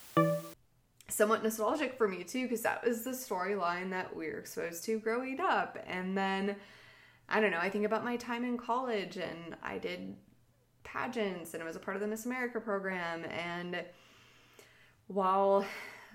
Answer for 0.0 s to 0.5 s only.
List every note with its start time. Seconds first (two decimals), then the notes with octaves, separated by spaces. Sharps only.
0.17 E3 D5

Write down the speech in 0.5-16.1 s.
somewhat nostalgic for me too, because that was the storyline that we were exposed to growing up, and then I don't know. I think about my time in college, and I did pageants, and I was a part of the Miss America program, and while